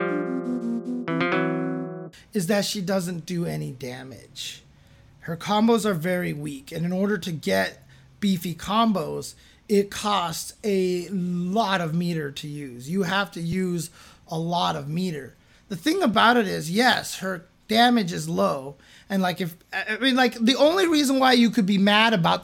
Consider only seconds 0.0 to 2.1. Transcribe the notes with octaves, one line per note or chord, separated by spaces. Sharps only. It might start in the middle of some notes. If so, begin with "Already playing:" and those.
Already playing: F3 G3
D4
C4
B3
A#3
B3
E3 C4
F3
E3 F#3 C4